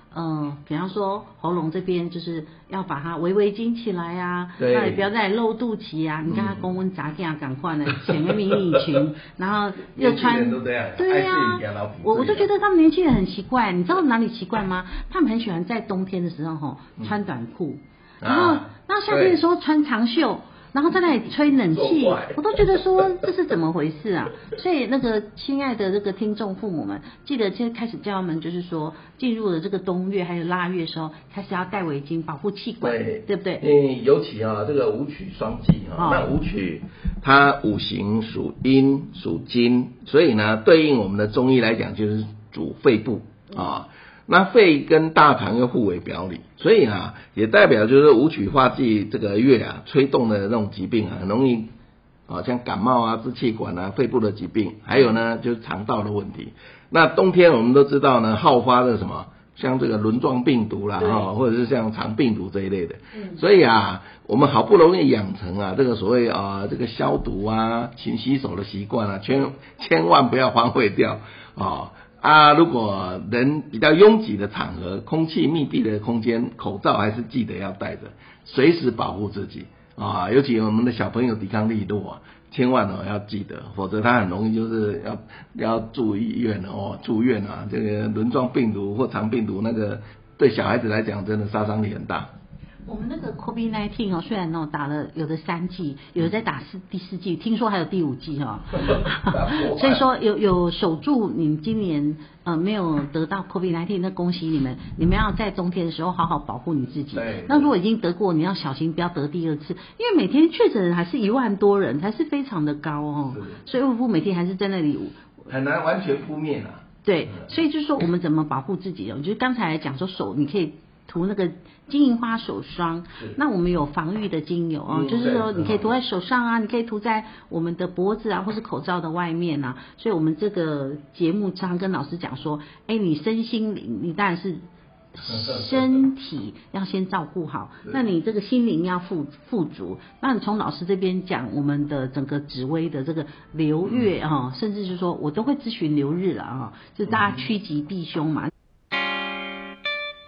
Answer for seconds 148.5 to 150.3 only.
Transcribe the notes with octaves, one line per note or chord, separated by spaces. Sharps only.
G3 C#4 F4
D5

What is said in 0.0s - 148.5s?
嗯，比方说喉咙这边就是要把它围围巾起来啊，那也不要再露肚脐啊。你看他公文杂件啊，赶快的，显个迷你裙， 然后又穿，对呀、啊，我我就觉得他们年轻人很奇怪，你知道哪里奇怪吗？他们很喜欢在冬天的时候吼穿短裤，然后那夏天的时候穿长袖。然后在那里吹冷气，我都觉得说这是怎么回事啊？所以那个亲爱的这个听众父母们，记得现在开始教他们，就是说进入了这个冬月还有腊月的时候，开始要戴围巾保护气管，对，对不对？嗯，尤其啊，这个武曲双季啊，那武曲它五行属阴属金，所以呢，对应我们的中医来讲，就是主肺部啊。那肺跟大肠又互为表里，所以啊，也代表就是武曲化忌这个月啊，吹动的那种疾病啊，很容易啊，像感冒啊、支气管啊、肺部的疾病，还有呢，就是肠道的问题。那冬天我们都知道呢，好发的什么，像这个轮状病毒啦，哈，或者是像肠病毒这一类的。所以啊，我们好不容易养成啊，这个所谓啊，这个消毒啊、勤洗手的习惯啊，千千万不要荒废掉啊。啊，如果人比较拥挤的场合，空气密闭的空间，口罩还是记得要戴着，随时保护自己啊。尤其我们的小朋友抵抗力弱啊，千万哦要记得，否则他很容易就是要要住医院哦，住院啊。这个轮状病毒或肠病毒，那个对小孩子来讲，真的杀伤力很大。我们那个 COVID-19 哦，虽然哦打了有的三剂，有的在打四第四剂，听说还有第五剂哦。所以说有有守住你们今年呃没有得到 COVID-19，那恭喜你们，你们要在冬天的时候好好保护你自己。那如果已经得过，你要小心不要得第二次，因为每天确诊人还是一万多人，还是非常的高哦。所以卫福部每天还是在那里。很难完全扑灭啊。对，所以就是说我们怎么保护自己哦？就是刚才讲说手，你可以涂那个金银花手霜。那我们有防御的精油啊，就是说你可以涂在手上啊，你可以涂在我们的脖子啊，或是口罩的外面啊。所以我们这个节目常常跟老师讲说，哎，你身心灵，你当然是。身体要先照顾好，那你这个心灵要富富足。那你从老师这边讲，我们的整个紫微的这个流月啊，甚至是说我都会咨询流日了啊，就大家趋吉避凶嘛。